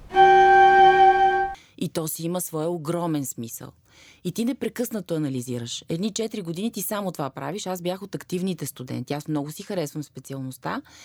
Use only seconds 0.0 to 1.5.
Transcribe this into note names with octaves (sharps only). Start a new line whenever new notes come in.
F#4 G5